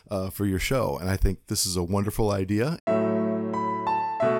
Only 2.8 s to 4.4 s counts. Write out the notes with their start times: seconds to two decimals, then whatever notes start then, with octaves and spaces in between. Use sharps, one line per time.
2.87 A2 F#3 A3 E5
3.53 B5
3.87 A5
4.20 B2 A3 E5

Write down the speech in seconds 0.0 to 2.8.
for your show. And I think this is a wonderful idea.